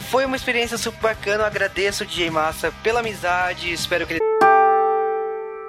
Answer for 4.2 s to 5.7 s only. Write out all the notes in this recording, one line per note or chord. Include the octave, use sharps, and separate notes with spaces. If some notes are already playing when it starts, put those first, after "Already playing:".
Already playing: A4
G4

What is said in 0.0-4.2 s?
Foi uma experiência super bacana, eu agradeço o DJ Massa pela amizade, espero que ele